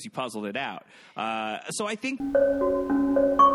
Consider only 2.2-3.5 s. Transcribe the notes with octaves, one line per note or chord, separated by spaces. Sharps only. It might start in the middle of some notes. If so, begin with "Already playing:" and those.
Already playing: C#4
C#5
F#4
C#4
C#5
C#6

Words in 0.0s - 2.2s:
you puzzled it out. Uh, so I think